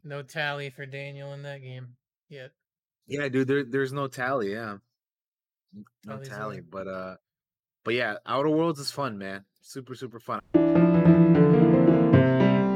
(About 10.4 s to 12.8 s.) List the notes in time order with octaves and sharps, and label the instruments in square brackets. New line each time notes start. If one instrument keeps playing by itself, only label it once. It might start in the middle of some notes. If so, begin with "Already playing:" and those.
[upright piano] E3 [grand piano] D4
[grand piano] F3
[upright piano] E4
[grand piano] E3
[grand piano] F3 [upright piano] E4
[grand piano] E3
[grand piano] D3 [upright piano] E3
[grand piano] A#3
[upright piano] E4
[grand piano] C4
[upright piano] E3
[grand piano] A#3
[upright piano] C3 [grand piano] C4
[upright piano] G3